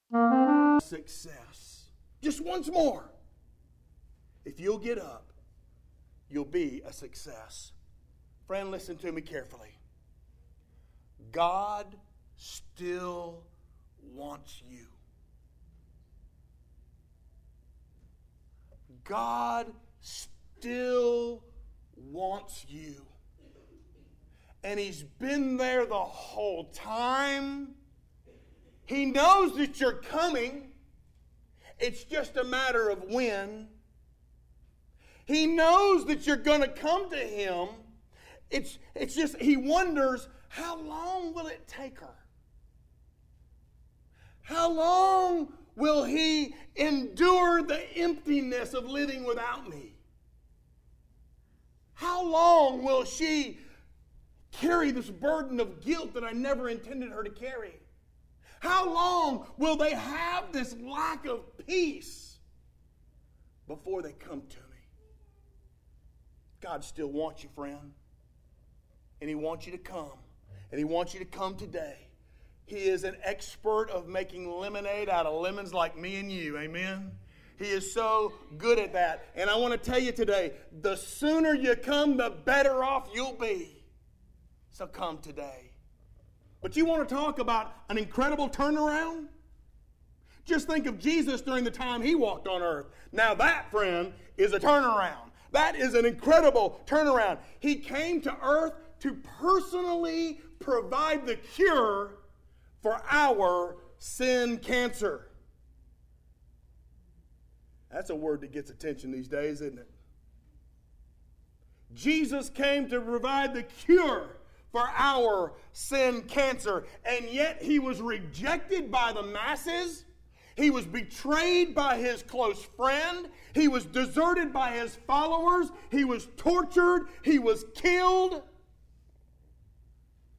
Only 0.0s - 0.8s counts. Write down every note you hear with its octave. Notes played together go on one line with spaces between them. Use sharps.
A#3
C4
D4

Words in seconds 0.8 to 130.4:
success. Just once more. If you'll get up, you'll be a success. Friend, listen to me carefully. God still wants you. God still wants you. And He's been there the whole time. He knows that you're coming. It's just a matter of when. He knows that you're going to come to Him. It's, it's just, He wonders how long will it take her? How long will He endure the emptiness of living without me? How long will she carry this burden of guilt that I never intended her to carry? How long will they have this lack of peace before they come to me? God still wants you, friend. And He wants you to come. And He wants you to come today. He is an expert of making lemonade out of lemons like me and you. Amen. He is so good at that. And I want to tell you today the sooner you come, the better off you'll be. So come today. But you want to talk about an incredible turnaround? Just think of Jesus during the time he walked on earth. Now, that, friend, is a turnaround. That is an incredible turnaround. He came to earth to personally provide the cure for our sin cancer. That's a word that gets attention these days, isn't it? Jesus came to provide the cure for our sin cancer, and yet he was rejected by the masses. He was betrayed by his close friend. He was deserted by his followers. He was tortured. He was killed.